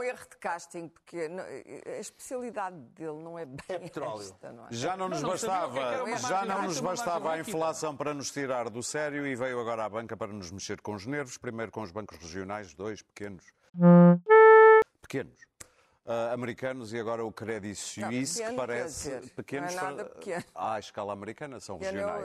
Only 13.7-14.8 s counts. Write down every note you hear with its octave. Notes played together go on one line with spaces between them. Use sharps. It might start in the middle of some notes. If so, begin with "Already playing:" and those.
F3
A4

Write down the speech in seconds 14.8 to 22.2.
pequenos. Ah, americanos e agora o Credit Suisse, que parece dizer, pequenos não é nada pequeno. à escala americana, são Pequeno regionais.